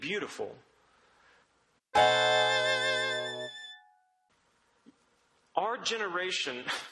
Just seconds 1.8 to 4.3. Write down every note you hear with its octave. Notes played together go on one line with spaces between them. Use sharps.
B2 D#4 A4 C5 F#5 G#5 A6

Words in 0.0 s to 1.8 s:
beautiful.